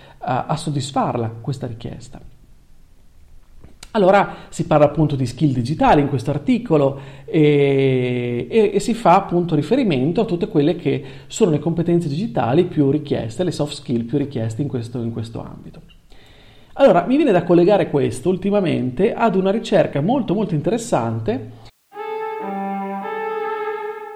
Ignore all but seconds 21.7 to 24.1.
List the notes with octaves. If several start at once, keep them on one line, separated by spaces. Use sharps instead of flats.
G#4 A4
G3
G#4 A4